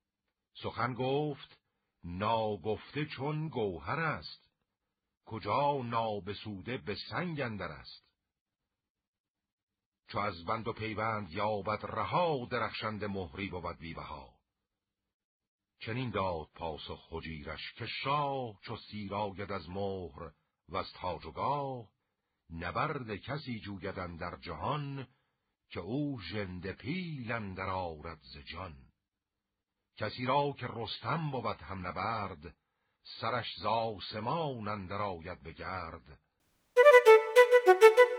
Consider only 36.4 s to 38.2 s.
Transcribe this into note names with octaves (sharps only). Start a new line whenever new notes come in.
B4
D5
B4
A4
B4
B4
F#4
A4
B4